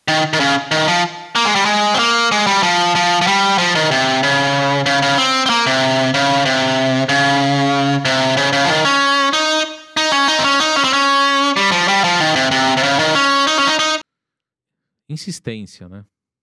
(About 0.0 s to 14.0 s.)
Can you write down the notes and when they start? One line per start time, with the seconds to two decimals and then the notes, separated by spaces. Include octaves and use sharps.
0.08 D#3
0.33 D#3
0.40 C#3
0.71 D#3
0.88 F3
1.35 A#3
1.45 G#3
1.55 G3
1.65 G#3
1.94 C4
1.99 A#3
2.32 G#3
2.47 G3
2.63 F3
2.95 F3
3.21 F3
3.27 G3
3.58 F3
3.75 D#3
3.91 C3
4.23 C#3
4.86 C#3
5.02 C#3
5.18 C4
5.46 C4
5.50 A#3
5.66 C3
6.14 C#3
6.45 C3
7.09 C#3
8.05 C3
8.37 C#3
8.53 C#3
8.64 F3
8.69 D#3
8.85 C#4
9.33 D#4
9.97 D#4
10.12 C#4
10.28 D#4
10.39 C4
10.44 C#4
10.60 D#4
10.76 C#4
10.84 C4
10.93 C#4
11.56 G3
11.72 F3
11.88 G3
12.04 F3
12.20 D#3
12.36 C3
12.51 C3
12.77 C3
12.83 C#3
12.99 D#3
13.15 C#4
13.47 D#4
13.58 C#4
13.67 D#4
13.79 D#4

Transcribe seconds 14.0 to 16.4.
Insistência, né?